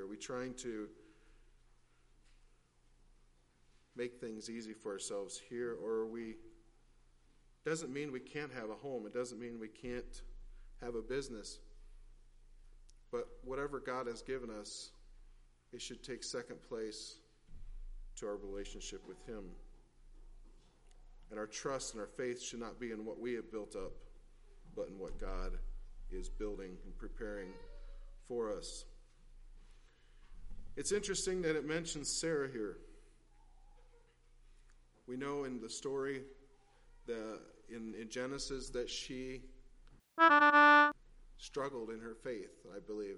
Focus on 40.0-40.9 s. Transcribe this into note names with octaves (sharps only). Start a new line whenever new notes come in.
E4
D4
D4
D4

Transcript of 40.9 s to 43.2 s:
struggled in her faith, I believe.